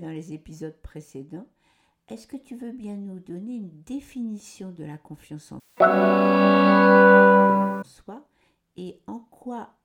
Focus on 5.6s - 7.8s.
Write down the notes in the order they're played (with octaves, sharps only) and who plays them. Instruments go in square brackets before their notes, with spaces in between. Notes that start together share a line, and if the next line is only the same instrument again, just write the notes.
[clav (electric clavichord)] F#3 E5 F#5 [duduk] G3 [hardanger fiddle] B3 C#4
[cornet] B4